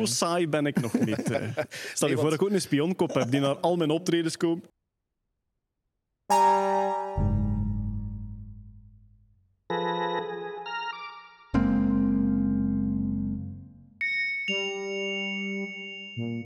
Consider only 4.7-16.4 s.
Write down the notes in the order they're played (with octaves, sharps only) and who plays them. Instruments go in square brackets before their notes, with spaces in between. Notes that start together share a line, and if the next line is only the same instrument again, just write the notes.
[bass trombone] G3 [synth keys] G#5 A#5
[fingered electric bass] F#1 G#2
[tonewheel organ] F3 G#4 A4 B4 A#6
G#4
A#5 F6
D6
[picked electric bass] F#1 G#3 A#3 C4
[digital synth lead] A#6 [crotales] C#7
[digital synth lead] G3 [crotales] F7
[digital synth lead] A#2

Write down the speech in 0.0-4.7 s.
saai ben ik nog niet. Uh. Stel je voor dat ik ook een spionkop heb die naar al mijn optredens komt.